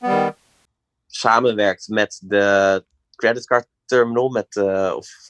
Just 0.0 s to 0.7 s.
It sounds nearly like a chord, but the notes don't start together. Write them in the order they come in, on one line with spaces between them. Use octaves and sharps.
B3 G3 D#3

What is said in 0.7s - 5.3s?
samenwerkt met de creditcard terminal, met, uh, of